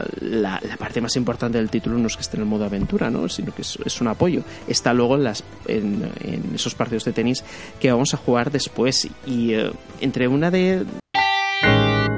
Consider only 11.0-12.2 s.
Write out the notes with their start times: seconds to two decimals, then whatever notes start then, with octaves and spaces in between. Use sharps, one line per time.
11.15 G4 G5 A5 B6
11.63 A1 D#3 G#3 C#4 F#6 A#6 C7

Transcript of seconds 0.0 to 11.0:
la, parte más importante del título no es que esté en el modo aventura, ¿no? sino que es, un apoyo. Está luego en, las, en, esos partidos de tenis que vamos a jugar después. Y eh, entre una de